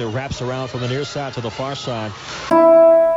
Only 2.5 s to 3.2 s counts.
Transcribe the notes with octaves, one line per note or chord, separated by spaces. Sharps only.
E4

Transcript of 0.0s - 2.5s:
It wraps around from the near side to the far side.